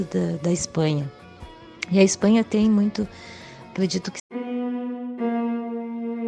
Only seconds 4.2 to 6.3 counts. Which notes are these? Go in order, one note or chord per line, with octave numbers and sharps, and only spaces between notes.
B3
A#3
A#3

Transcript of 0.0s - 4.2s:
da, da Espanha e a Espanha tem muito, acredito que